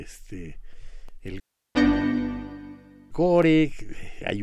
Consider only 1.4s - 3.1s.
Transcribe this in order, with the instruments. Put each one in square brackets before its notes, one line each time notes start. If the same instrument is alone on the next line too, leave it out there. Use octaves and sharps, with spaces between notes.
[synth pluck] G1 B3 D4 G6 A#6 C#7